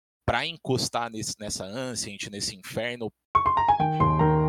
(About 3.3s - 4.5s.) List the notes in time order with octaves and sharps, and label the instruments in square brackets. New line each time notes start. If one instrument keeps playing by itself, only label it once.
[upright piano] C#6
C6
A#5
G#5
D#3 G5
D#2 C6
D#3 A#5